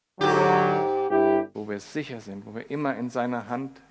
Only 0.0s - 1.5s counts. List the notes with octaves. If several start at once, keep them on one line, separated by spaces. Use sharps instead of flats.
G#2 D3 F#3 G4
G1 E4 G4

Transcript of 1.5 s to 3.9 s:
wo wir sicher sind, wo wir immer in seiner Hand